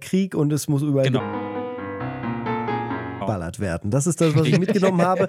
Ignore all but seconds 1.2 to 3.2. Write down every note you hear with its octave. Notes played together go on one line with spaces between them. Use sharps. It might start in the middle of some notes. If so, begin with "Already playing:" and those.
Already playing: G#2 G3 A#4
B3
B3
G2
C2
A#2
A#2 A4
A#2 G#4
F#2